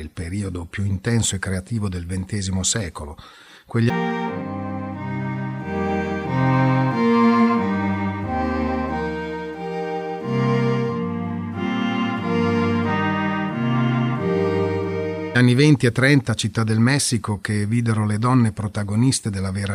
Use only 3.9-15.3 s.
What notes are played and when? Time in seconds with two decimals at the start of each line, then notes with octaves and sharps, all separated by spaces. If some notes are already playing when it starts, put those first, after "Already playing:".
Already playing: F3 A#3 G4 A#4
4.31 G2 D#3 G3 C4
4.96 C3 G3 D#4
5.62 F2 D#3 G3 A#3 G4
6.28 C3 F3 C4 D#4
6.94 A#2 A#3 F4 A#4
7.59 G2 G3 D#4
8.25 D#2 D#3 C4 G4
8.92 F3 D#4 A#4
9.57 F3 D#4 G4 A#4
10.23 C3 G3 A#3 F4 A#4
10.89 G2 F3 A#3
11.55 A#2 G3 C4 F4
12.20 G2 F3 A#3 F4 A#4
12.86 D#3 G3 D#4
13.52 C3 D#3 A#3 F4
14.18 G2 F3 D#4 G4 A#4
14.83 F3 D#4 A#4